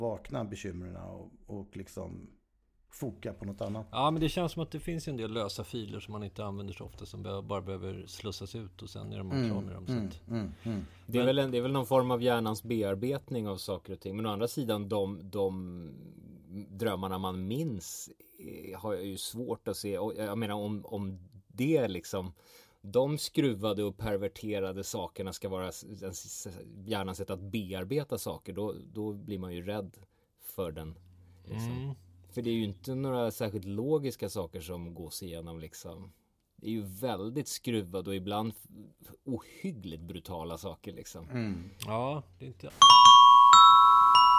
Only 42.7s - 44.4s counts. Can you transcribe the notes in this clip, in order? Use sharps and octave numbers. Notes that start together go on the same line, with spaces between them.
C#6
B5
C#6
E6
B5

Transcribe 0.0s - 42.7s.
vakna bekymren och, och liksom foka på något annat. Ja, men det känns som att det finns en del lösa filer som man inte använder så ofta som bara behöver slussas ut och sen är man mm, klar med dem. Mm, mm, mm, det, är väl en, det är väl någon form av hjärnans bearbetning av saker och ting. Men å andra sidan de, de drömmarna man minns eh, har jag ju svårt att se. jag menar om, om det liksom de skruvade och perverterade sakerna ska vara hjärnans sätt att bearbeta saker. Då, då blir man ju rädd för den. Liksom. För det är ju inte några särskilt logiska saker som gås igenom liksom. Det är ju väldigt skruvad och ibland ohyggligt brutala saker liksom. Mm. Ja, det är inte